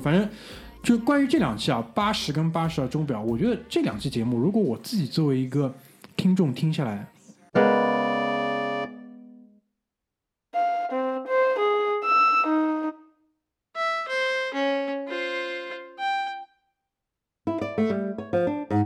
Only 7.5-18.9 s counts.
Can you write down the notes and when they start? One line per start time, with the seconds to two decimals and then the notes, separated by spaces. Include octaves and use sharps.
7.55 C#3 G#3 B3 A#4 D5
10.55 F5
10.92 C4
11.28 C5
11.59 G#4
12.04 E6
12.46 D#4
13.76 E5
14.08 C5
14.54 C#4
15.08 F4 C5
15.99 G5
17.47 E4
17.61 D5
17.78 A3
17.90 G3
18.18 C#5
18.33 F3
18.47 D4
18.70 G#2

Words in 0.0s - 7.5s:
反正就关于这两期啊，八十跟八十二钟表，我觉得这两期节目，如果我自己作为一个听众听下来，